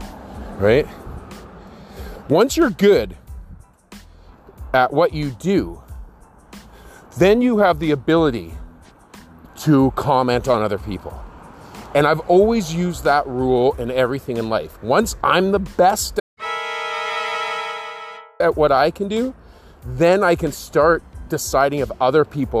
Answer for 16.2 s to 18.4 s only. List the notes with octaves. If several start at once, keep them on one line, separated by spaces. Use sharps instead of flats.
A4 A#4 D#5 E5 G#5 B5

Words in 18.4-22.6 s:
at what I can do, then I can start deciding if other people